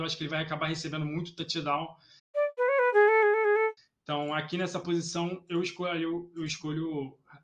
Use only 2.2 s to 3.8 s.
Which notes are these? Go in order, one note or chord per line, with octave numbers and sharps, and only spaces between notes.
D5
B4
C#5
B4
G#4
A4
G#4
A4
G#4
A4